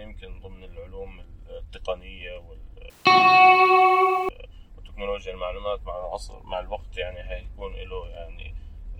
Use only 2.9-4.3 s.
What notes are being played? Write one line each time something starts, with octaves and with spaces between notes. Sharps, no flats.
F#4